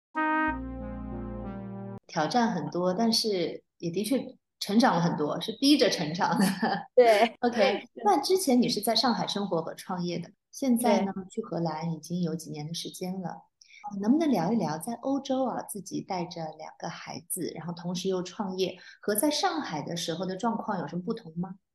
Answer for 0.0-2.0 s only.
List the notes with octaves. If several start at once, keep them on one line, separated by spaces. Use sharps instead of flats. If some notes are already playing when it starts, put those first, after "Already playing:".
C4 D#4
A#1
G#3
A#2
G3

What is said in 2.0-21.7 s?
挑战很多，但是也的确成长了很多，是逼着成长的。对， OK。那之前你是在上海生活和创业的，现在呢去荷兰已经有几年的时间了。能不能聊一聊在欧洲啊，自己带着两个孩子，然后同时又创业，和在上海的时候的状况有什么不同吗？